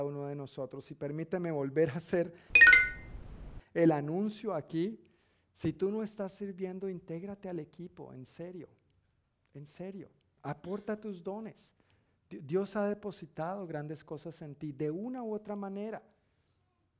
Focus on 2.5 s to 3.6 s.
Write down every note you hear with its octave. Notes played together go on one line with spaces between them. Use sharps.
D#7
A#6
F#6
C7